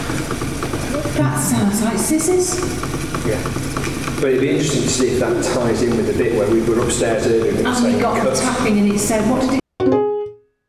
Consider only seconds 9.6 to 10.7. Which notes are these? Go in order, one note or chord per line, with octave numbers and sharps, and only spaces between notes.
F#4
C4
G#4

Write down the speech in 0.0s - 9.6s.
That sounds like scissors. Yeah. But it'd be interesting to see if that ties in with the bit where we were upstairs earlier and And we saying got the tapping and it said, what did